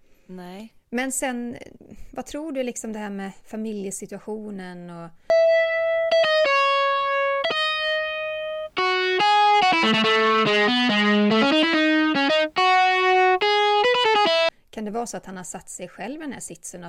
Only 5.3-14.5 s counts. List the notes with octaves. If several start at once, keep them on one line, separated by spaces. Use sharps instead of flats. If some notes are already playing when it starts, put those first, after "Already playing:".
Already playing: E5
E5
D#5
C#5
E5
D#5
F#4
G#4
F#4
E4
A3
A3
A3
G#3
B3
G#3
A3
C#4
D#4
E4
D#4
C#4
D#4
F#4
G#4
B4
B4
A4
G#4
E4